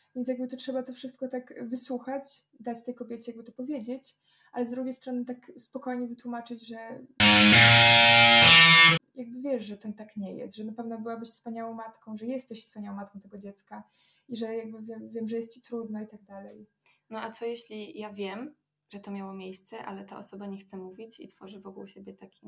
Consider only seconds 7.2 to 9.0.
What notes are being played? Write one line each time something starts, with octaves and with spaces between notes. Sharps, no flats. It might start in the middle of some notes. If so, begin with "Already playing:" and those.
Already playing: G#2
A#2
E3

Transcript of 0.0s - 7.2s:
Więc jakby to trzeba to wszystko tak wysłuchać, dać tej kobiecie jakby to powiedzieć, ale z drugiej strony tak spokojnie wytłumaczyć, że